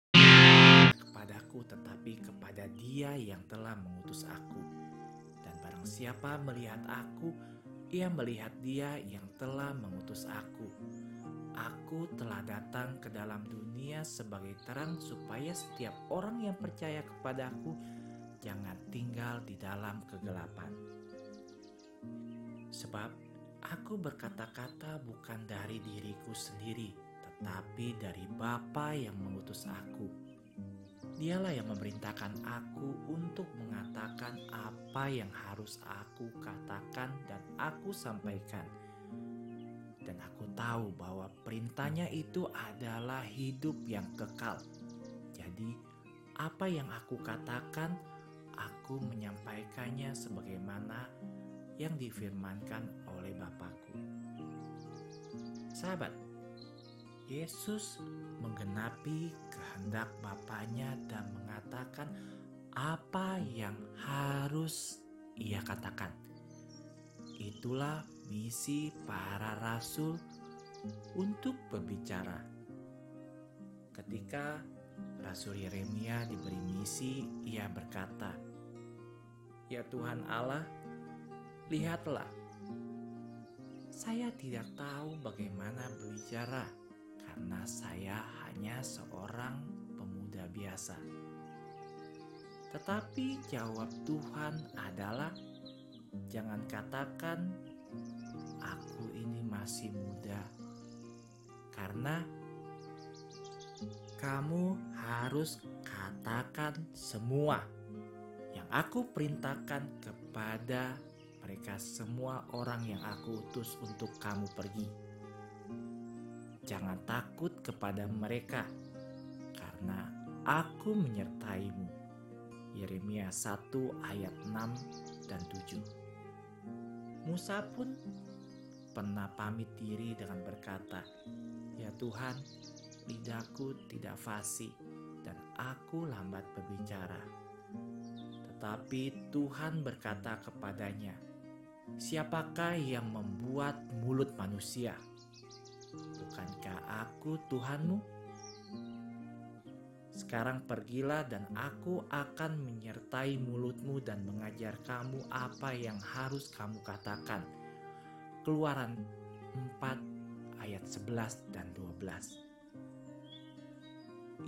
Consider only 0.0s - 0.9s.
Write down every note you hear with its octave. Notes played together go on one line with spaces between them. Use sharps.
C3 F3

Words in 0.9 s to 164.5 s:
kepadaku tetapi kepada dia yang telah mengutus aku. Dan barang siapa melihat aku, ia melihat dia yang telah mengutus aku. Aku telah datang ke dalam dunia sebagai terang supaya setiap orang yang percaya kepadaku jangan tinggal di dalam kegelapan. Sebab aku berkata-kata bukan dari diriku sendiri, tetapi dari Bapa yang mengutus aku. Dialah yang memerintahkan aku untuk mengatakan apa yang harus aku katakan dan aku sampaikan dan aku tahu bahwa perintahnya itu adalah hidup yang kekal. Jadi, apa yang aku katakan, aku menyampaikannya sebagaimana yang difirmankan oleh Bapakku. Sahabat, Yesus menggenapi kehendak Bapaknya dan mengatakan apa yang harus ia katakan. Itulah misi para rasul untuk berbicara. Ketika Rasul Yeremia diberi misi, ia berkata, "Ya Tuhan Allah, lihatlah, saya tidak tahu bagaimana berbicara karena saya hanya seorang pemuda biasa." Tetapi jawab Tuhan adalah Jangan katakan aku ini masih muda. Karena kamu harus katakan semua yang aku perintahkan kepada mereka semua orang yang aku utus untuk kamu pergi. Jangan takut kepada mereka, karena aku menyertaimu. Yeremia 1 ayat 6 dan 7. Musa pun pernah pamit diri dengan berkata, "Ya Tuhan, lidahku tidak fasih dan aku lambat berbicara." Tetapi Tuhan berkata kepadanya, "Siapakah yang membuat mulut manusia? Bukankah aku Tuhanmu?" Sekarang pergilah dan aku akan menyertai mulutmu dan mengajar kamu apa yang harus kamu katakan. Keluaran 4 ayat 11 dan 12.